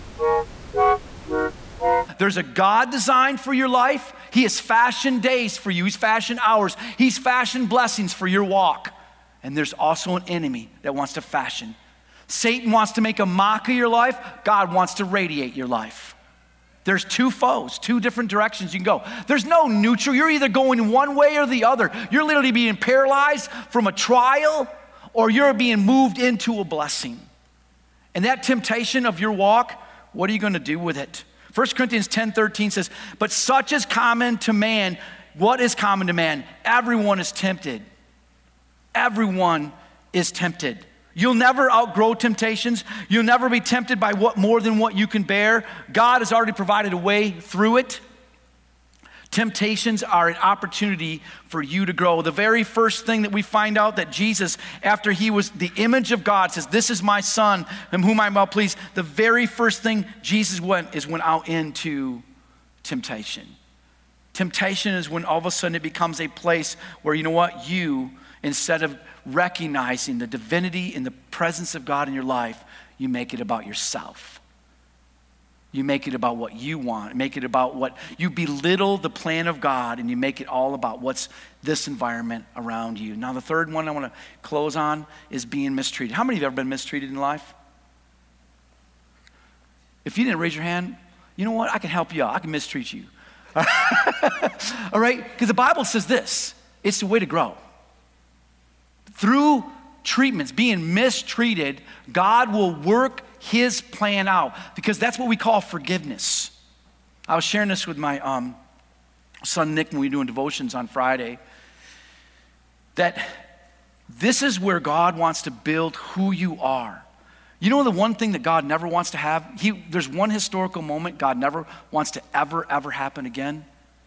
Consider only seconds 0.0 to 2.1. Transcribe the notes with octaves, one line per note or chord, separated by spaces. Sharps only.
A#4 D#5 G#5 C#6
G#4 B4 F#5 C#6
D#4 F#4 A#4
F4 B4 F5 A#5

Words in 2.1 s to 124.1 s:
There's a God design for your life. He has fashioned days for you, He's fashioned hours, He's fashioned blessings for your walk. And there's also an enemy that wants to fashion Satan wants to make a mock of your life, God wants to radiate your life. There's two foes, two different directions you can go. There's no neutral. You're either going one way or the other. You're literally being paralyzed from a trial or you're being moved into a blessing. And that temptation of your walk, what are you going to do with it? 1 Corinthians 10 13 says, But such is common to man. What is common to man? Everyone is tempted. Everyone is tempted. You'll never outgrow temptations. You'll never be tempted by what more than what you can bear. God has already provided a way through it. Temptations are an opportunity for you to grow. The very first thing that we find out that Jesus, after he was the image of God, says, This is my son, in whom I'm well pleased. The very first thing Jesus went is went out into temptation. Temptation is when all of a sudden it becomes a place where, you know what, you, instead of recognizing the divinity and the presence of God in your life, you make it about yourself. You make it about what you want, make it about what you belittle the plan of God, and you make it all about what's this environment around you. Now, the third one I want to close on is being mistreated. How many of you have ever been mistreated in life? If you didn't raise your hand, you know what? I can help you out. I can mistreat you. All right? Because the Bible says this it's the way to grow. Through treatments, being mistreated, God will work his plan out because that's what we call forgiveness. I was sharing this with my um, son Nick when we were doing devotions on Friday. That this is where God wants to build who you are. You know the one thing that God never wants to have? He, there's one historical moment God never wants to ever, ever happen again,